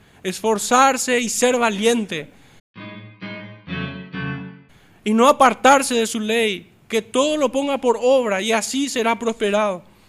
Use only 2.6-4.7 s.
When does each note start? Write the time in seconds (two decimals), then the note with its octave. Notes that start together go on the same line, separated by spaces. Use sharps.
2.76 A2 G#3 D#4
3.21 A2 G#3 D#4
3.67 E2 C#3 F#3 A3
4.13 E2 C#3 F#3 A3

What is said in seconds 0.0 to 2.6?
esforzarse y ser valiente,